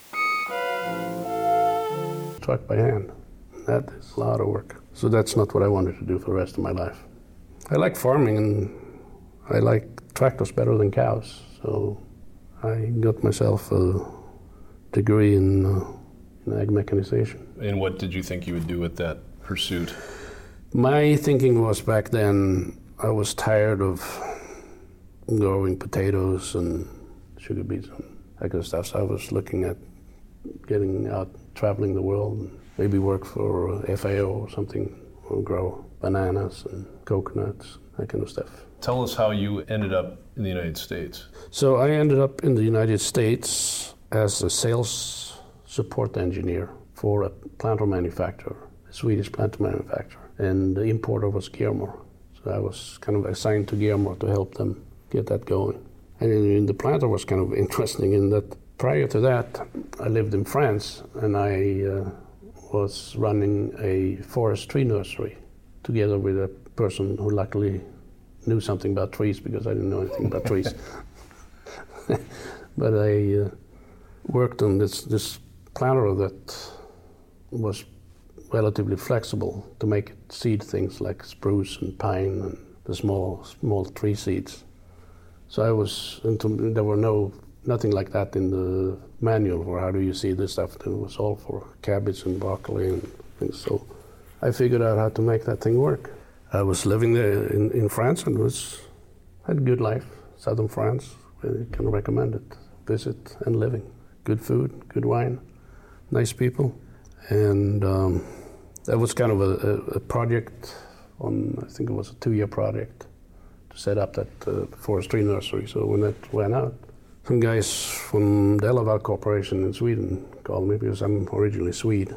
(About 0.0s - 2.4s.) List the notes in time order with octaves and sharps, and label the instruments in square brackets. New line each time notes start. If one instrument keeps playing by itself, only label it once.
[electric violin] D#6 C#7
[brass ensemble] F#3 [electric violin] B4 F5
[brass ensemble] A1 F3
[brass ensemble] A1 F5 [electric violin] A4
[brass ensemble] D3 F3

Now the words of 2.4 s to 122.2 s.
truck by hand. That is a lot of work. So that's not what I wanted to do for the rest of my life. I like farming and I like tractors better than cows. So I got myself a degree in, uh, in ag mechanization. And what did you think you would do with that pursuit? My thinking was back then I was tired of growing potatoes and sugar beets and that kind of stuff. So I was looking at getting out, traveling the world, and maybe work for FAO or something, or grow bananas and coconuts, that kind of stuff. Tell us how you ended up in the United States. So I ended up in the United States as a sales support engineer for a planter manufacturer, a Swedish planter manufacturer, and the importer was Gearmore. So I was kind of assigned to Gearmore to help them get that going. And the planter was kind of interesting in that prior to that, I lived in France and I uh, was running a forest tree nursery together with a person who luckily knew something about trees because I didn't know anything about trees. but I uh, worked on this, this planter that was relatively flexible to make it seed things like spruce and pine and the small small tree seeds. So I was into, there were no nothing like that in the manual for how do you see this stuff. It was all for cabbage and broccoli and things. So I figured out how to make that thing work. I was living there in, in France and was had a good life. Southern France, I can recommend it. Visit and living. Good food, good wine, nice people, and um, that was kind of a, a, project. On I think it was a two-year project set up that uh, forestry nursery. So when that went out, some guys from Delaval Corporation in Sweden called me because I'm originally Swede.